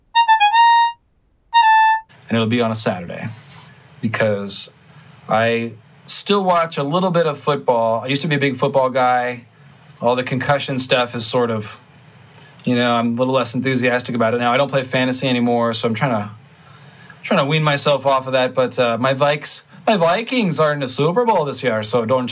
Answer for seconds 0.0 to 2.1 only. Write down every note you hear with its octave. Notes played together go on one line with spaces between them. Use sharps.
A#5
A5
G#5
A#5
A#5
A5